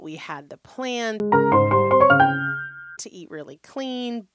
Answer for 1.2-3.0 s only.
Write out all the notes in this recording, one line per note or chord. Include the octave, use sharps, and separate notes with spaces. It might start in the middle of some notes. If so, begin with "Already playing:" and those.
Already playing: G#3
C#3 A#4 A#5
G#2 C5 C6
G3 C5 C6
C4 C5 C6
C#5 C#6
C#3 F5 F6
G5 G6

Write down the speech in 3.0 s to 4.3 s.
to eat really clean,